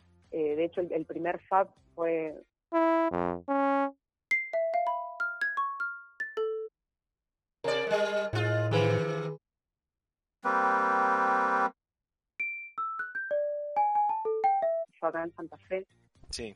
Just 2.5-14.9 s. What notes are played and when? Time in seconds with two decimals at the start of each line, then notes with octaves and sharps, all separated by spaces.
2.73 E4
3.11 F2
3.49 C#4
4.31 C7
4.53 E5
4.74 F5
4.87 B5
5.20 F6
5.41 G#6
5.57 C#6
5.80 F6
6.20 A6
6.37 A4
7.64 C3 A#4 D5
7.87 G3 G#3
8.33 A2 G#3 F4
8.71 C3 D#3 E3 G#4 B4
10.44 G3 A#3 C4 B4
12.40 D7
12.78 E6
12.99 F#6
13.15 G6
13.31 D5
13.77 G#5
13.95 G#5
14.09 A5
14.25 A4
14.44 G5
14.62 E5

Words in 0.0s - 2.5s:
Eh, de hecho, el, primer FAB fue,